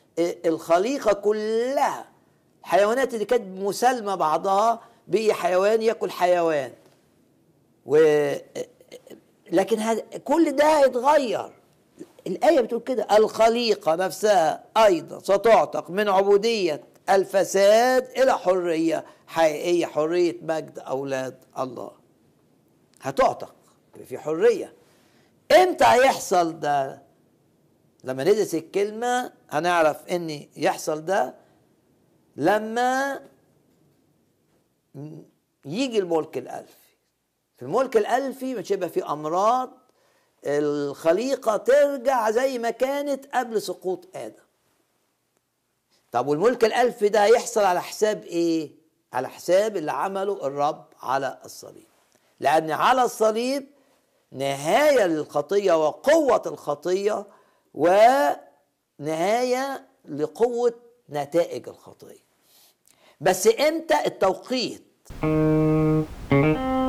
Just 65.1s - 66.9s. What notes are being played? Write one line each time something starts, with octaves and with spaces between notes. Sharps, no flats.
D#3
C#3
D#3
C4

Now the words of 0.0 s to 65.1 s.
الخليقة كلها الحيوانات اللي كانت مسالمة بعضها بقي حيوان يأكل حيوان. و لكن هذا كل ده هيتغير الآية بتقول كده الخليقة نفسها أيضا ستعتق من عبودية الفساد إلى حرية حقيقية حرية مجد أولاد الله. هتعتق في حرية. إمتى هيحصل ده؟ لما ندرس الكلمة هنعرف إن يحصل ده لما يجي الملك الالفي في الملك الألفي مش هيبقى في أمراض الخليقة ترجع زي ما كانت قبل سقوط آدم. طب والملك الألف ده هيحصل على حساب إيه؟ على حساب اللي عمله الرب على الصليب. لأن على الصليب نهاية للخطية وقوة الخطية ونهاية لقوة نتائج الخطية. بس إمتى التوقيت؟